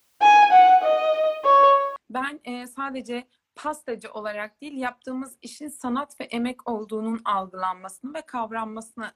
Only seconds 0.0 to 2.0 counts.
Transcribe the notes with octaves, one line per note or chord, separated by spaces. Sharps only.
G#5
F#5
D#5
C#5